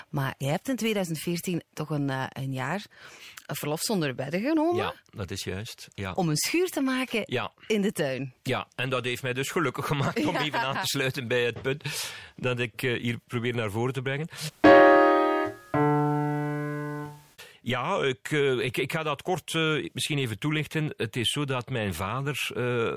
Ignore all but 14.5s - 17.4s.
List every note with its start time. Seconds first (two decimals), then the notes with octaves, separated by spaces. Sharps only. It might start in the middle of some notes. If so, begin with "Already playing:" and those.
14.64 D#4 F4 G4 C#5 D#5
15.74 D3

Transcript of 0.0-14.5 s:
Maar jij hebt in 2014 toch een, eh, een jaar een verlof zonder bedden genomen Ja, dat is juist. Ja. om een schuur te maken Ja. in de tuin. Ja, en dat heeft mij dus gelukkig gemaakt om Ja. even aan te sluiten bij het punt dat ik eh, hier probeer naar voren te brengen.